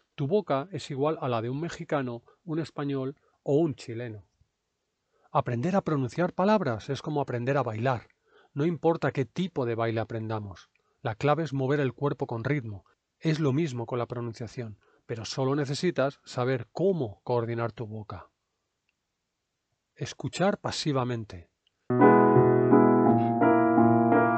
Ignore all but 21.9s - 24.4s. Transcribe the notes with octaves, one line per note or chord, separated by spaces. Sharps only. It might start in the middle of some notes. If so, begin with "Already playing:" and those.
Already playing: B2
G#3 B3 E4
B2
G#3 B3 E4
A#2
A#3 E4 A#4
A#2
A#3 E4 A#4